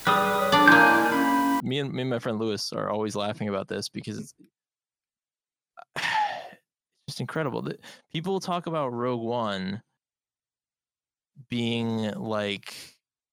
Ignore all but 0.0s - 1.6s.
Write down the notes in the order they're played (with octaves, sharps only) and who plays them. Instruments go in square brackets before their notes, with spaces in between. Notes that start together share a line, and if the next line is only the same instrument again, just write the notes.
[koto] G3 [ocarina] G#4 [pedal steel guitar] B4 D#6
[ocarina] C#5
[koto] D4 D5
[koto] G#3 A#3 [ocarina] E4 [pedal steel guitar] G#5 G6
[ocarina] C#4 [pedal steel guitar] B5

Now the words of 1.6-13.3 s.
Me and me and my friend Lewis are always laughing about this because it's it's just incredible that people talk about Rogue One being like